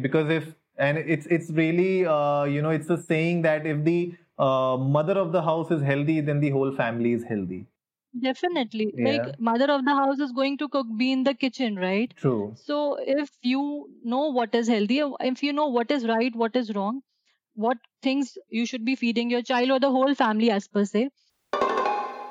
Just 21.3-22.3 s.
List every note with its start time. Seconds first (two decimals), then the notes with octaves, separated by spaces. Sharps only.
21.53 D5
21.61 C5
21.69 A4
21.77 C5
21.85 G#5